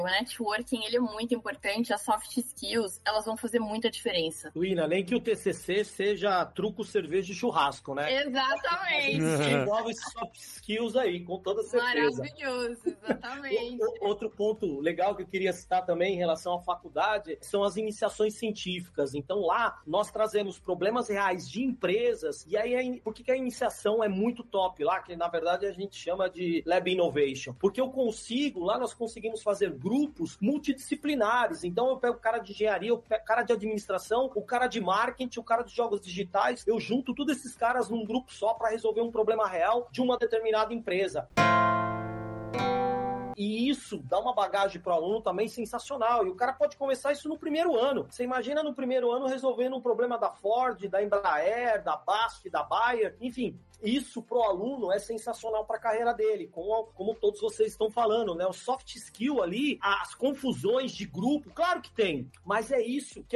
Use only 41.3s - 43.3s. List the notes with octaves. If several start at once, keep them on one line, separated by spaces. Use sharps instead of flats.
A2 F3 A3 F4
B2 G3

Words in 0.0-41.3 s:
O networking, ele é muito importante. As soft skills, elas vão fazer muita diferença. Luína, nem que o TCC seja truco cerveja de churrasco, né? Exatamente. Envolve esses soft skills aí, com toda certeza. Maravilhoso, exatamente. Outro ponto legal que eu queria citar também em relação à faculdade são as iniciações científicas. Então lá nós trazemos problemas reais de empresas e aí in- por que, a iniciação é muito top lá, que na verdade a gente chama de Lab Innovation? Porque eu consigo, lá nós conseguimos fazer grupos multidisciplinares. Então eu pego o cara de engenharia, o cara de administração, o cara de marketing, o cara de jogos digitais, eu junto todos esses caras num grupo só para resolver um problema real de uma determinada empresa.